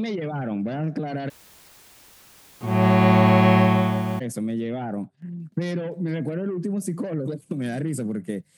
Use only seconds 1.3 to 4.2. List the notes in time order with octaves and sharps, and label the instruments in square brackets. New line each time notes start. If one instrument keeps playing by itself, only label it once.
[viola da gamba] A2 F#3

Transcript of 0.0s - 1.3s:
y me llevaron, voy a aclarar